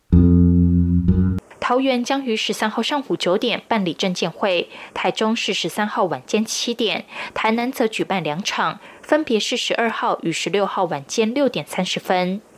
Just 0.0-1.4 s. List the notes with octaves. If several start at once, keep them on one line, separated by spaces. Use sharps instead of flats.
F2
F#2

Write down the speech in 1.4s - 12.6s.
桃园将于十三号上午九点办理证监会，台中是十三号晚间七点，台南则举办两场，分别是十二号与十六号晚间六点三十分。